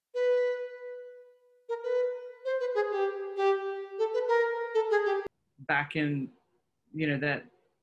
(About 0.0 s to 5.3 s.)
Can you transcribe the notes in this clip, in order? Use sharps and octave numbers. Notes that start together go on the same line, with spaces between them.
B4
A#4
B4
C5
B4
G#4
G4
G4
A4
B4
A#4
A4
G#4
G4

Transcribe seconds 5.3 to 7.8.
back in, you know, that